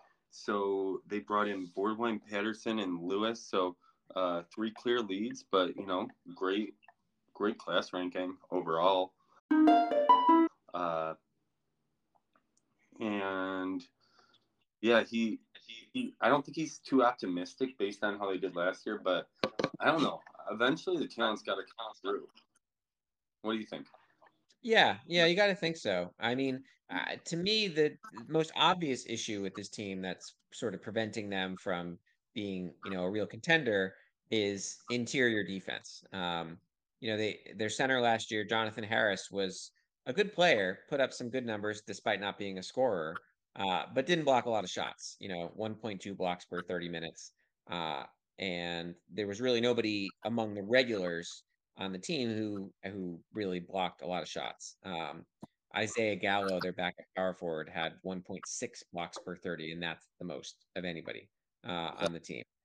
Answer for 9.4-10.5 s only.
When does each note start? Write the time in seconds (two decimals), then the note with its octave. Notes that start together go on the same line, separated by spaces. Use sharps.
9.51 D#4
9.67 F5
9.91 D5
10.09 B5
10.29 E4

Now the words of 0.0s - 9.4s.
so they brought in Boardwine, Patterson, and Lewis. So uh, three clear leads, but you know, great, great class ranking overall.